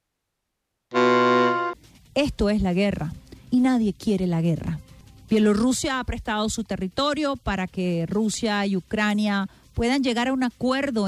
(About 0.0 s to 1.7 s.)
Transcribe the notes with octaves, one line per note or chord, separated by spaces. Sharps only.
B2 F4